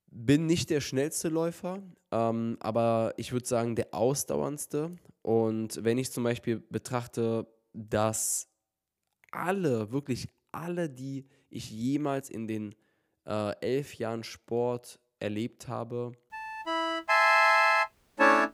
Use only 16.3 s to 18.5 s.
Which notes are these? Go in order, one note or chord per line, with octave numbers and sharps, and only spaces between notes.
A5
E4 B5
E5 G#5 A5 C6
A3 C#4 D4 E4 C#5 A5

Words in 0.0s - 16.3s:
bin nicht der schnellste Läufer, ähm, aber ich würde sagen der ausdauerndste. Und wenn ich zum Beispiel betrachte, dass alle, wirklich alle, die ich jemals in den äh, elf Jahren Sport erlebt habe,